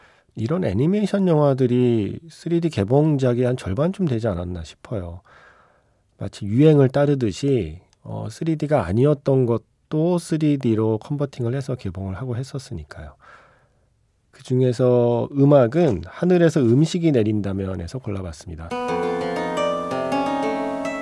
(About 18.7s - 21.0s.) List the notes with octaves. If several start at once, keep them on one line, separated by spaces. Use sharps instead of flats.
B3
F2
F4
F3
D#4
D5
C3
C#4
D#4
A3
E5